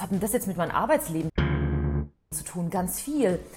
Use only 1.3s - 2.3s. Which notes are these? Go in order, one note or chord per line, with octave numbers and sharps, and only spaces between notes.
D2 C#3 F3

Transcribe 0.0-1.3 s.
hat denn das jetzt mit meinem Arbeitsleben